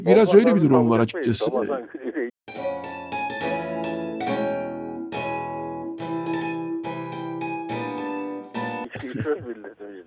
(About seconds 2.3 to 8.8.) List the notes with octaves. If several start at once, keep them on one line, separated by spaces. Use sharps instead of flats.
G5
F2 C#3 C#4 F#5
A5
G#5
A5
F2 C#3 E3 A3 C#4 G#5
A5
F#5
E2 B2 G#3 C#4 G5
E2 B2 G#3 C#4 G#5
C3 E3 G3
G#5
A5
G#5
C3 E3 G3 G#5
G5
G#5
A#2 G3 B3 D4 G#5
A5
A#2 G3 B3 D4 A5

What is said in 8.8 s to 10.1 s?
içki içmez milletimiz